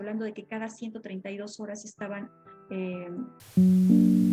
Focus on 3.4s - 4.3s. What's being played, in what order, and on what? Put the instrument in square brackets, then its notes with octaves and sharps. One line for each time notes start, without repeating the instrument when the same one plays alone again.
[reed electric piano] F#3
A#3 D4